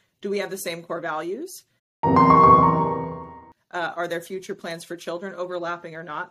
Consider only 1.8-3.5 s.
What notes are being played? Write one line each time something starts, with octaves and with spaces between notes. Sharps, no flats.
F#1 E2 C3 A#5
C6
C#6
F#1 E2 C3 C#6
A#5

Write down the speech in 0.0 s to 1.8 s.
do we have the same core values?